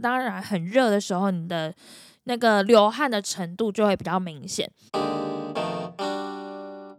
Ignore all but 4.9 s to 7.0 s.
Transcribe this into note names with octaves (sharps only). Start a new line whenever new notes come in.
D#2 D3 G#3 G4
F2 B2 D#3 A3
G3 D4 F#4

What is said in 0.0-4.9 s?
当然，很热的时候，你的那个流汗的程度就会比较明显。